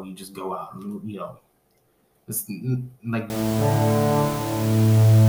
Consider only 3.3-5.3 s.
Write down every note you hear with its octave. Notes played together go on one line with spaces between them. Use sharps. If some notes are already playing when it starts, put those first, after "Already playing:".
Already playing: A2
D3
A2